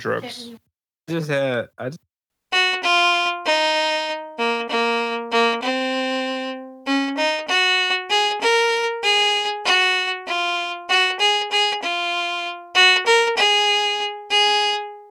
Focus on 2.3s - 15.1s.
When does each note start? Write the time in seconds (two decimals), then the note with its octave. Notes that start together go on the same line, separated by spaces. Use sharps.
2.52 F#4
2.83 F4
3.45 D#4
4.39 A#3
4.69 A#3
5.31 A#3
5.62 C4
6.87 C#4
7.17 D#4
7.48 F#4
8.10 G#4
8.41 A#4
9.03 G#4
9.65 F#4
10.27 F4
10.89 F#4
11.20 G#4
11.51 G#4
11.82 F4
12.75 F#4
13.06 A#4
13.37 G#4
14.30 G#4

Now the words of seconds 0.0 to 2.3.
Drugs." just had I just